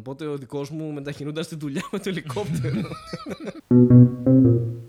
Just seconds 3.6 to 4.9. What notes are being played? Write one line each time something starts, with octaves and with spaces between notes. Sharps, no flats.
B2
B2
C3
A#2